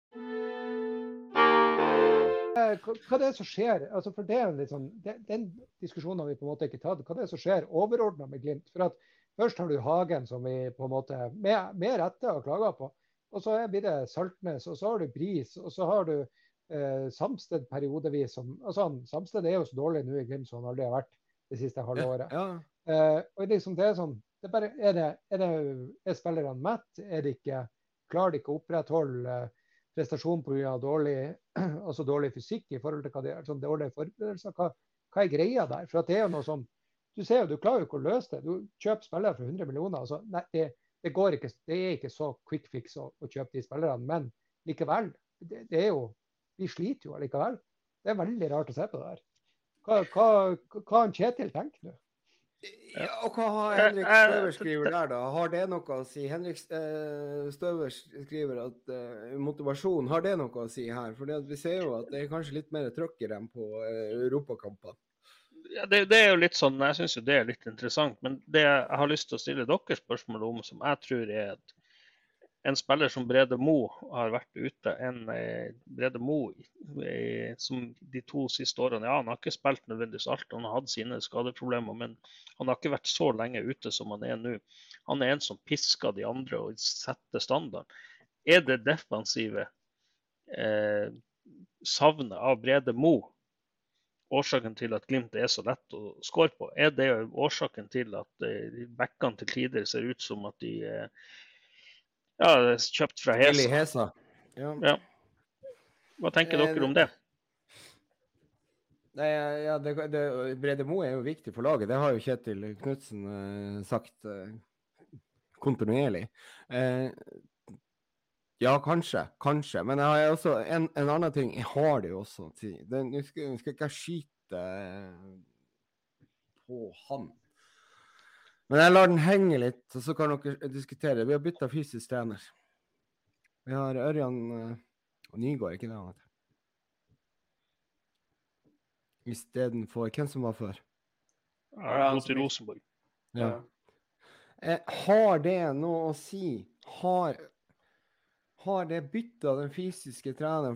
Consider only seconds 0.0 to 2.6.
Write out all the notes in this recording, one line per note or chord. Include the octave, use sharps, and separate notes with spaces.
B3 A4
D#2 A#3 G4
D#2 F4 A4 C5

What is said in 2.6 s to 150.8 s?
eh, hva, hva det er som skjer? Altså, for det er sånn, det, Den diskusjonen har vi på en måte ikke tatt. Hva det er som skjer overordna med Glimt? For at Først har du Hagen, som vi på en måte med, med rette har klaga på. Og så blir det Saltnes, og så har du Bris, og så har du eh, Samsted periodevis. Som, altså, Samsted er jo så dårlig nå i Glimt som han aldri har vært det siste halve året. ja. Eh, og liksom det er sånn det er, bare, er, det, er, det, er spillerne mett? Er det ikke, klarer de ikke å opprettholde eh, prestasjon pga. Dårlig, altså dårlig fysikk i forhold til hva det er, sånn dårlige forberedelser? Hva, hva er greia der? For det er jo noe som Du ser jo, du klarer jo ikke å løse det. Du kjøper spillere for 100 millioner. Altså, nei, det, det, går ikke, det er ikke så quick fix å, å kjøpe de spillerne. Men likevel, det, det er jo, vi sliter jo allikevel. Det er veldig rart å se på det her. Hva, hva, hva Kjetil tenkt nå? Ja, og hva har Henrik Eh, eh, Støver skriver der, da? Har det noe å si? Henrik eh, Støver skriver at eh, motivasjon, har det noe å si her? For vi ser jo at det er kanskje litt mer trøkk i dem på eh, europakampene. Ja, det, det er jo litt sånn, Jeg syns jo det er litt interessant. Men det jeg har lyst til å stille dere spørsmål om, som jeg tror er at en spiller som Brede Mo har vært ute en eh, Brede Mo eh, som de to siste årene Ja, han har ikke spilt nødvendigvis alt, han har hatt sine skadeproblemer, men han har ikke vært så lenge ute som han er nå. Han er en som pisker de andre og setter standarden. Er det defensive eh, savnet av Brede Mo årsaken til at Glimt er så lett å score på? Er det årsaken til at eh, backene til tider ser ut som at de eh, ja, det er kjøpt fra Hesa. Hesa? Hesa. Ja. Ja. Hva tenker dere om det? Nei, ja, det, det, Brede Moe er jo viktig for laget. Det har jo Kjetil Knutsen eh, sagt eh, kontinuerlig. Eh, ja, kanskje. Kanskje. Men jeg har også en, en annen ting. Jeg har det jo også. å si. Nå skal, jeg skal ikke jeg skyte eh, på han. Men jeg lar den henge litt, og så kan dere diskutere. Vi har bytta fysisk trener. Vi har Ørjan eh, og Nygaard, ikke det han heter? istedenfor Hvem som var før? Ja, Gå til Rosenborg. Ja. Eh, har det noe å si? Har, har det bytta den fysiske treneren?